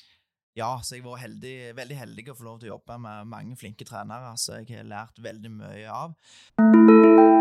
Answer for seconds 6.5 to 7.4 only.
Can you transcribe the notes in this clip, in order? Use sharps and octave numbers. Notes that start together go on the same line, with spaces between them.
A3
E4
A4
E4
G5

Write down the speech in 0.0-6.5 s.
Ja, så jeg har vært veldig heldig å få lov til å jobbe med mange flinke trenere som jeg har lært veldig mye av.